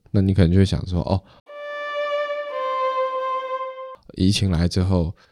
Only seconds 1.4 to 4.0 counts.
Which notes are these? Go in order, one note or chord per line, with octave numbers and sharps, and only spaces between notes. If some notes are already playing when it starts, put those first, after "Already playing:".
D5
C5
C5